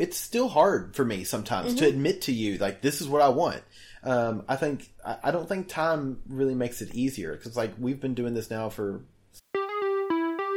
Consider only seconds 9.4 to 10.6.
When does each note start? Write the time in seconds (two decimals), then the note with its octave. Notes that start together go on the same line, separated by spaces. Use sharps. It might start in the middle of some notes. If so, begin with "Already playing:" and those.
9.55 G4
9.69 G#4
9.82 G4
10.10 E4
10.39 G4